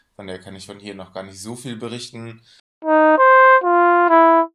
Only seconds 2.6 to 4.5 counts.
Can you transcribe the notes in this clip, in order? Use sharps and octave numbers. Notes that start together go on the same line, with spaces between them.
D#4
C5
F4
E4